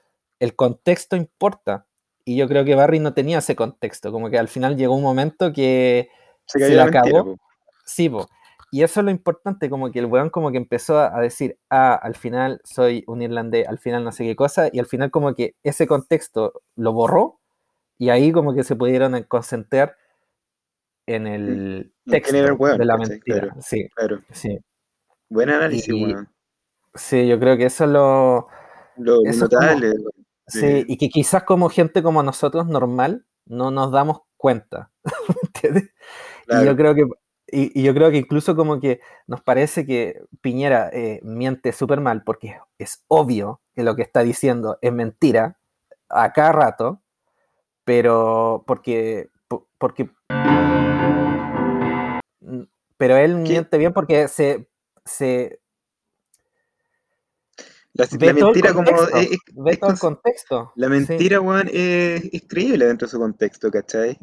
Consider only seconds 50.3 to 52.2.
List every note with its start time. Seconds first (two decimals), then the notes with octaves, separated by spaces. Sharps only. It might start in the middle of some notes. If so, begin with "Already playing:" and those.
Already playing: F#1
50.45 F2 D3
50.72 F#1
50.99 F2 D3
51.26 C2
51.53 C3 E3 G3 B3
51.81 C2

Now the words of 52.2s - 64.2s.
mm, pero él ¿Qué? miente bien porque se, se La, mentira como... es- es- todo el contexto. La sí. mentira, weón, es, es creíble dentro de su contexto, ¿cachai?